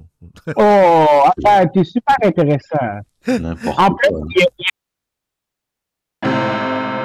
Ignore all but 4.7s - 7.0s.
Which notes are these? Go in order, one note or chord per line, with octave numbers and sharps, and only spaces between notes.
G#1 A2 C3